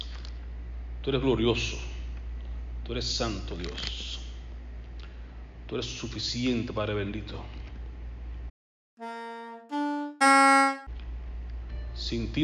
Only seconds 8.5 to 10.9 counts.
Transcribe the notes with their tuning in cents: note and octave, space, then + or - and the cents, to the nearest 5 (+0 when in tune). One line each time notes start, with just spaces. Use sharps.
A#3 -15
D4 -10
C#4 -30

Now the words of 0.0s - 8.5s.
Tú eres glorioso, tú eres santo Dios, tú eres suficiente, Padre bendito.